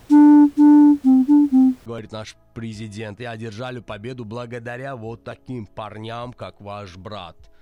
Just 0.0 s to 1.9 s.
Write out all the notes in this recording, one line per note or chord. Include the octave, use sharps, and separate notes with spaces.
D4
D4
C4
D4
C4